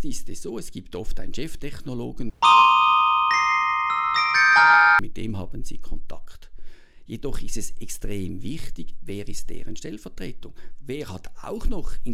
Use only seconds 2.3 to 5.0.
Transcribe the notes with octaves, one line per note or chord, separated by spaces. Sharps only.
A#5 C6 D6 D#6 D#7 G7
A#6 C7
E6
D#6 A#6 D7
G6 A6 C#7
G#5 A#5 F6